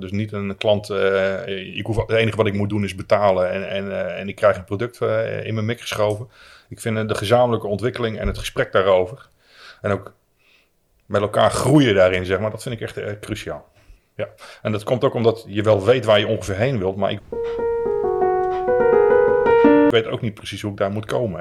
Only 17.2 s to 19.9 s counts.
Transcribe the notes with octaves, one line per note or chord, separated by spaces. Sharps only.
A#4
A#4
G#4
F#4
F#4
B4
A#4
G#4
B4
B4
A#4
D4